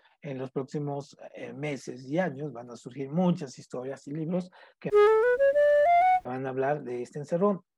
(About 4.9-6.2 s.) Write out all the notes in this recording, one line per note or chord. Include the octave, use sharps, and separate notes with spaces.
G#4
A4
B4
C#5
D5
F5
F#5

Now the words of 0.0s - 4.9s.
en los próximos eh, meses y años van a surgir muchas historias y libros que